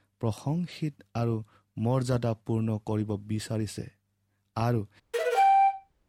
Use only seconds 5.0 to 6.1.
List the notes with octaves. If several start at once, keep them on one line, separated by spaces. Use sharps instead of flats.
A#4
E5
B4
A#4
G5